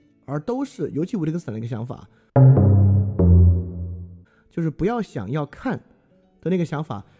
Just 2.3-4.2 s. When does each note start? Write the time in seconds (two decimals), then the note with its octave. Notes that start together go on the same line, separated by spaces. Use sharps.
2.36 C3
2.57 G2
3.19 F2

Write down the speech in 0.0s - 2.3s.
而都是尤其维特根斯坦的一个想法，